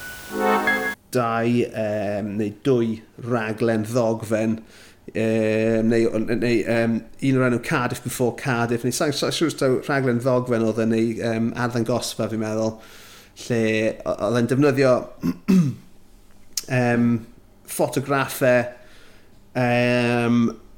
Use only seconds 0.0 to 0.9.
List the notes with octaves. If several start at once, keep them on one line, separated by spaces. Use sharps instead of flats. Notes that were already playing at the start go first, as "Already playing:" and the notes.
Already playing: F#6
G#3 C4 D#4 F#4 A4
G#6 C7